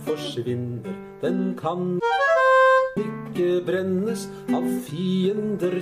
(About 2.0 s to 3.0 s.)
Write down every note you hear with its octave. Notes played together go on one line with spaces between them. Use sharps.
A#4
G5
C#5
E5
C5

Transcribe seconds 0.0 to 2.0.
forsvinner. Den kan